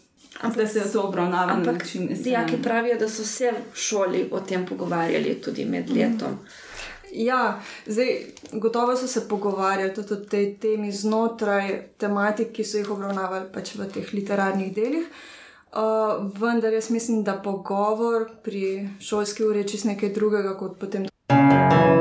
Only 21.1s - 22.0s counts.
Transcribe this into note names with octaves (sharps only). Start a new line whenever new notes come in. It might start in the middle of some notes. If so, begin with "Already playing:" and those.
C#3
F#2
E3